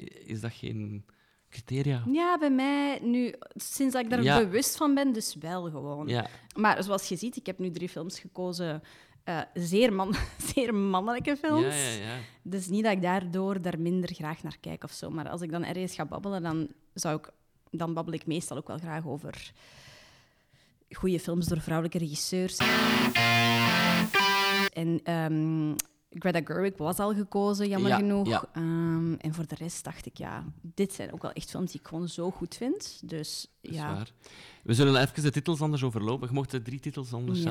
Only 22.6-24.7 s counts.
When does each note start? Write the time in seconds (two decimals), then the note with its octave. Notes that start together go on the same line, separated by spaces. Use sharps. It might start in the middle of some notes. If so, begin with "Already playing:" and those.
22.61 B2 A3
23.16 A#2 F4
23.66 F2 A3
24.15 G4 B5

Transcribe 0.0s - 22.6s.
is dat geen criteria. Ja, bij mij nu, sinds dat ik daar Ja. bewust van ben, dus wel gewoon. Ja. Maar zoals je ziet, ik heb nu drie films gekozen, eh, zeer, man, zeer mannelijke films. Ja, ja, ja. Dus niet dat ik daardoor daar minder graag naar kijk of zo. Maar als ik dan ergens ga babbelen, dan, zou ik, dan babbel ik meestal ook wel graag over goede films door vrouwelijke regisseurs.